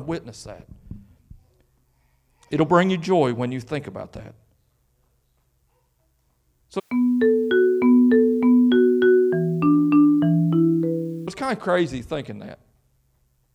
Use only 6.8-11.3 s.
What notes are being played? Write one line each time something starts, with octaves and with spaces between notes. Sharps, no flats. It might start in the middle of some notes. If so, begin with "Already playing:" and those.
B3
A4
F#4
B3
A4
B3
F#4
F#4
E3
D4
D4
E3
E4
B4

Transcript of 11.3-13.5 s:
it's kind of crazy thinking that.